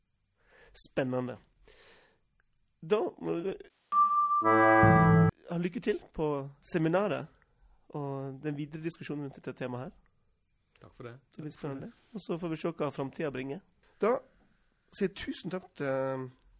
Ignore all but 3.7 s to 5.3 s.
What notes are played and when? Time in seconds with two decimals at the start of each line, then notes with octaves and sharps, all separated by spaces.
3.92 D6
4.44 A2 E4
4.83 G#2 E3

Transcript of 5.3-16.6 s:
ha lykke til på seminaret og den videre diskusjonen rundt dette temaet her. Takk for det. Det blir spennende. Og så får vi se hva framtida bringer. Da sier jeg tusen takk til eh,